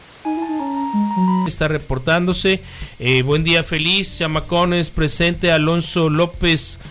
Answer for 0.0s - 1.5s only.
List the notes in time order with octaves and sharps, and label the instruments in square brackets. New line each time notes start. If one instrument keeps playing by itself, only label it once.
[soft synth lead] D#4 [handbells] G#5
[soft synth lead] E4
[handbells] A5
[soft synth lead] D#4
[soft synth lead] C#4 [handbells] A#5
[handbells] A#5
[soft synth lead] G#3
[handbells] A#5
[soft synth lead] F#3
[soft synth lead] F#3 [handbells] B5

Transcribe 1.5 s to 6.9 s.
está reportándose. Eh, buen día, feliz. Chamacones presente. Alonso López